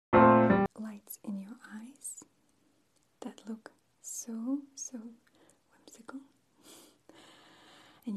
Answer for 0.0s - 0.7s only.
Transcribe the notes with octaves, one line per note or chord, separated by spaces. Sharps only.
A#2 A3 C4
G3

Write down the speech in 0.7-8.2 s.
lights in your eyes that look so, so whimsical. and